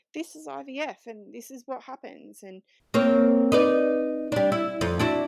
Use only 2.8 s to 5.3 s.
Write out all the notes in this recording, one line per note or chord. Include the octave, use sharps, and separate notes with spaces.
A#3 C4 C#5
D#4 B4 D5
G3 D4
E4
F2
D4 E4 F#4